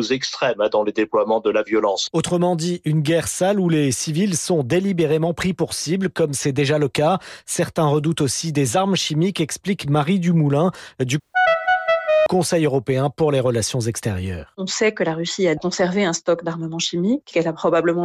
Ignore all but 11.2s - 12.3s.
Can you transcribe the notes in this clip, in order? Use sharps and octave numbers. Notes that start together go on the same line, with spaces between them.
F#5
E5
F#5
E5
D#5